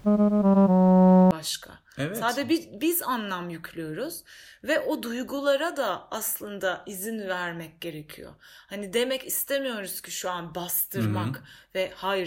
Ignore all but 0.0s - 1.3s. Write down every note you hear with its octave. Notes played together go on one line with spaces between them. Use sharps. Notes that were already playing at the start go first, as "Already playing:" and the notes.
G#3
G#3
G#3
G3
G3
F#3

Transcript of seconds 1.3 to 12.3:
başka. Evet. Sadece biz, biz anlam yüklüyoruz ve o duygulara da aslında izin vermek gerekiyor. Hani demek istemiyoruz ki şu an bastırmak Hı-hı. ve hayır